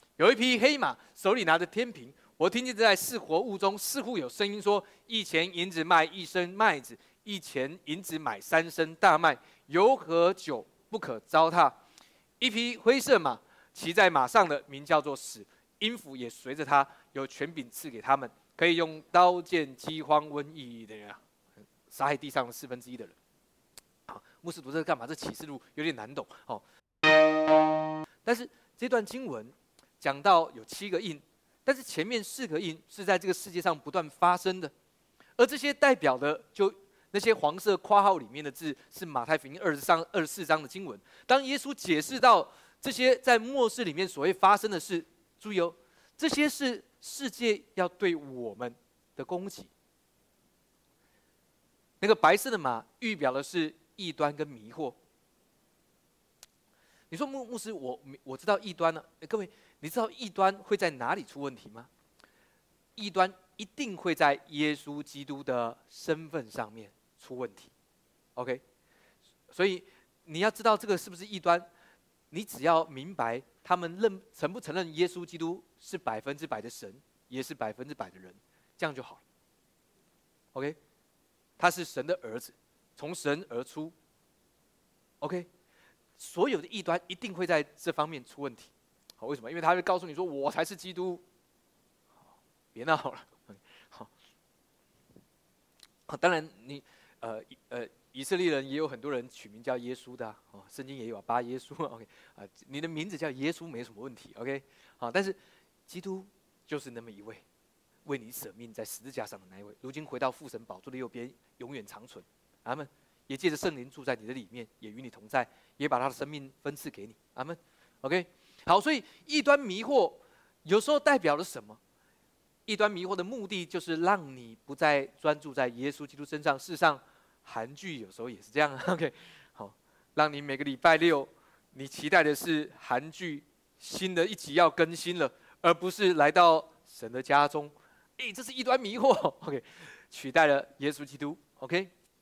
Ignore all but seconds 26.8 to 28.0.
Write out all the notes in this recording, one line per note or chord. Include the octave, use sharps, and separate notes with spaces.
D#3 D#5
D#3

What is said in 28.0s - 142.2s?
但是这段经文讲到有七个印，但是前面四个印是在这个世界上不断发生的，而这些代表的就。那些黄色括号里面的字是马太福音二十三、二十四章的经文。当耶稣解释到这些在末世里面所谓发生的事，注意哦，这些是世界要对我们的攻击。那个白色的马预表的是异端跟迷惑。你说牧牧师，我我知道异端了。各位，你知道异端会在哪里出问题吗？异端一定会在耶稣基督的身份上面。出问题，OK，所以你要知道这个是不是异端，你只要明白他们认承不承认耶稣基督是百分之百的神，也是百分之百的人，这样就好了。OK，他是神的儿子，从神而出。OK，所有的异端一定会在这方面出问题。好，为什么？因为他会告诉你说我才是基督。别闹了。好，当然你呃呃。以色列人也有很多人取名叫耶稣的哦，圣经也有啊，巴耶稣。OK，啊，你的名字叫耶稣没什么问题。OK，好，但是基督就是那么一位，为你舍命在十字架上的那一位，如今回到父神宝座的右边，永远长存。阿门。也借着圣灵住在你的里面，也与你同在，也把他的生命分赐给你。阿门。OK，好，所以异端迷惑有时候代表了什么？异端迷惑的目的就是让你不再专注在耶稣基督身上。事实上。韩剧有时候也是这样，OK，好，让你每个礼拜六，你期待的是韩剧新的一集要更新了，而不是来到神的家中。诶，这是一端迷惑，OK，取代了耶稣基督，OK，